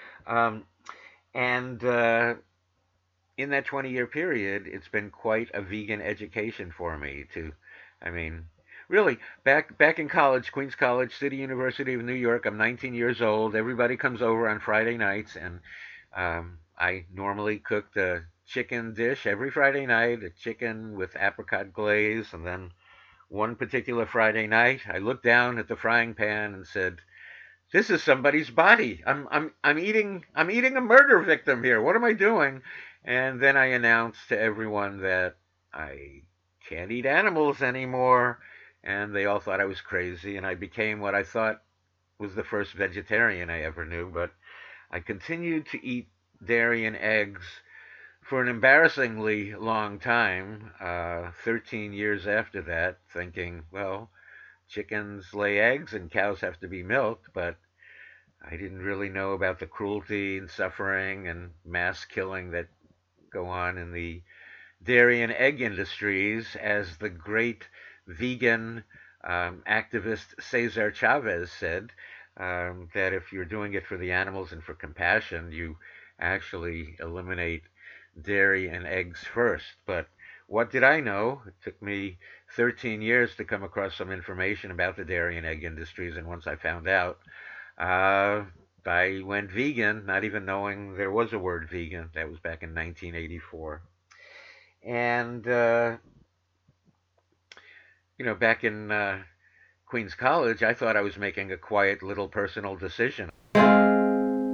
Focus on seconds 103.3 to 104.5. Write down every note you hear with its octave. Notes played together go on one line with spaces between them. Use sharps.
G#3 C4 F4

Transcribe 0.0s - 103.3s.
um, and in that 20 year period, it's been quite a vegan education for me to, I mean, really back back in college, Queens College, City University of New York. I'm 19 years old. Everybody comes over on Friday nights, and um, I normally cook the chicken dish every Friday night, a chicken with apricot glaze, and then one particular Friday night, I looked down at the frying pan and said, "This is somebody's body. I'm I'm I'm eating I'm eating a murder victim here. What am I doing?" And then I announced to everyone that I can't eat animals anymore, and they all thought I was crazy, and I became what I thought was the first vegetarian I ever knew, but I continued to eat dairy and eggs for an embarrassingly long time, uh, 13 years after that, thinking, well, chickens lay eggs and cows have to be milked, but I didn't really know about the cruelty and suffering and mass killing that go on in the dairy and egg industries, as the great vegan um, activist Cesar Chavez said, um, that if you're doing it for the animals and for compassion, you actually eliminate dairy and eggs first. But what did I know? It took me 13 years to come across some information about the dairy and egg industries, and once I found out, uh, I went vegan, not even knowing there was a word vegan. That was back in 1984. And, uh, you know, back in uh, Queens College, I thought I was making a quiet little personal decision.